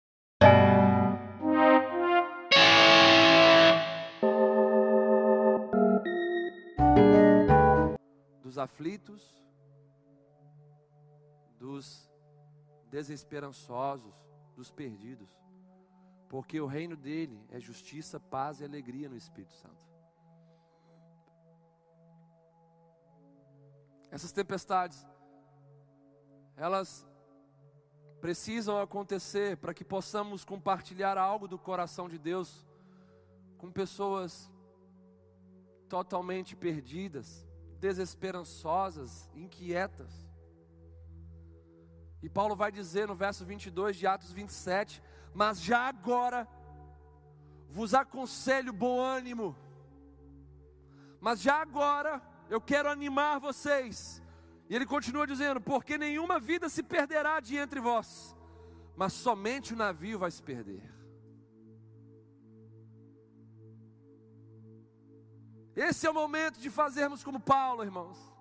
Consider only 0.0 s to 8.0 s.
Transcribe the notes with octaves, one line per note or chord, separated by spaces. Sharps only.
G2 B2 G3 A3 D5 D#5 G#5
C4 D#4
F4
E3 C#5
A3 G4 C5 D#5 A5
G3 A#3 G#4 E5 F5
F4 A#6
C2 D4 F#5
A#2 G3 G#4
D#5
D2 D3 A3 B4 G5
D#4